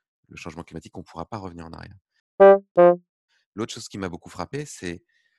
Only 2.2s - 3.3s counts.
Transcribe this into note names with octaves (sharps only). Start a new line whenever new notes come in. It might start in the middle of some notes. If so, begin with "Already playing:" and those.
G3
F3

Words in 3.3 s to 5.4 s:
L'autre chose qui m'a beaucoup frappé, c'est